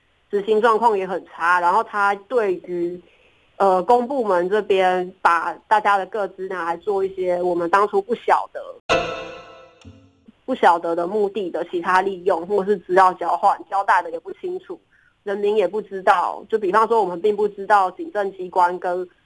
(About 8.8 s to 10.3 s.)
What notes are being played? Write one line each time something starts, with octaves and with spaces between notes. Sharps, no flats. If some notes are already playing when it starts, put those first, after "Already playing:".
E4 F4 B4 C5 E5 F5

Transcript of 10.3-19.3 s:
不晓得的目的的其他利用，或是资料交换，交代的也不清楚，人民也不知道。就比方说，我们并不知道警政机关跟